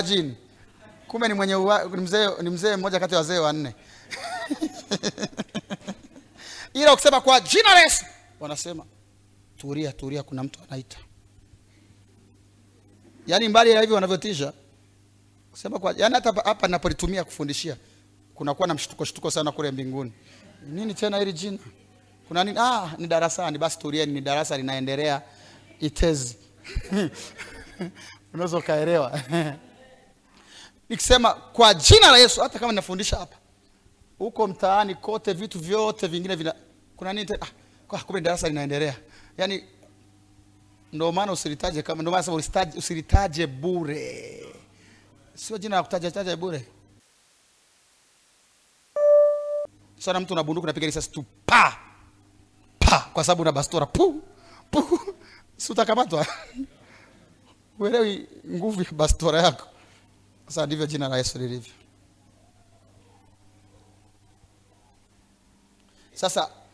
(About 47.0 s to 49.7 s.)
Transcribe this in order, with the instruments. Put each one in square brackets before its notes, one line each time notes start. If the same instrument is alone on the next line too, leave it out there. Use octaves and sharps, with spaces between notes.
[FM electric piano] D5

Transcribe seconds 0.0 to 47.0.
na jini? Kumbe ni mwenye mzee ni mzee mmoja kati ya wazee wanne. Ila ukisema kwa jina la Yesu wanasema tulia tulia kuna mtu anaita. Yaani mbali na hivyo wanavyotisha sema kwa yani hata hapa- napolitumia kufundishia kunakuwa na mshtuko shtuko sana kule mbinguni. Nini tena hili jina? Kuna nini? Ah ni darasani. Basi tulieni ni darasa linaendelea. Itezi unaweza kaelewa. nikisema kwa jina la Yesu hata kama ninafundisha hapa huko mtaani kote vitu vyote vingine vina kuna nini tena? Ah, kwa kumbe darasa linaendelea. Yaani ndio maana usilitaje kama ndio maana usilitaje, usilitaje bure sio jina la kutaja taja bure.